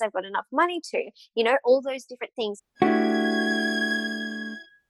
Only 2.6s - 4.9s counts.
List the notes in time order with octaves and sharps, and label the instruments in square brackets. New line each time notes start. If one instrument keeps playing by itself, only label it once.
[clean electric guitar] A3 D4 G4 [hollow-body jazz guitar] E4 F#4 [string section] G#6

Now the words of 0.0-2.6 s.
I've got enough money to, you know, all those different things